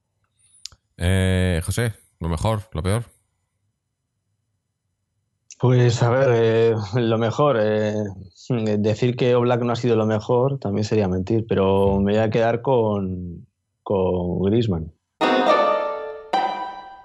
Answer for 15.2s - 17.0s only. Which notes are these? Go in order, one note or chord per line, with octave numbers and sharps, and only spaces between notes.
B3 C4 F#4 G#4 A#4
A4 D5 D#5 F5
G5 B5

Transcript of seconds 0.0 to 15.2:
Eh, José, lo mejor, lo peor. Pues a ver, eh, lo mejor, eh, decir que Oblak no ha sido lo mejor también sería mentir, pero me voy a quedar con, con Grisman,